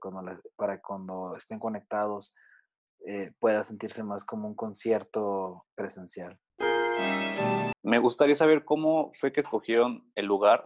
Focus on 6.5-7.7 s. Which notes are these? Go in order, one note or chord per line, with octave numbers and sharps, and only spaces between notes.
F4 G#4 A#4 G6 C7
G3 C#4 D#4 E5
B2 D#3 G3 A3 A5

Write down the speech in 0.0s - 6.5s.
cuando, para cuando estén conectados eh, pueda sentirse más como un concierto presencial.